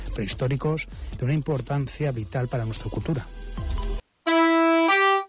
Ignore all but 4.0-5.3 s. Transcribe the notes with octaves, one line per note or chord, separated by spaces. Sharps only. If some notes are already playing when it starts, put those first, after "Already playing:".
E4
G4